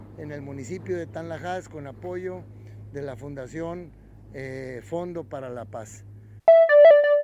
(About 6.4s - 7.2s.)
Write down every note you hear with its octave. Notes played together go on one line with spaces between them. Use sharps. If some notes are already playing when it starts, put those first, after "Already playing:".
E5
D5
E5
D5
D5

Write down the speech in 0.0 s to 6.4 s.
en el municipio de Tanlajas con apoyo de la Fundación eh, Fondo para la Paz.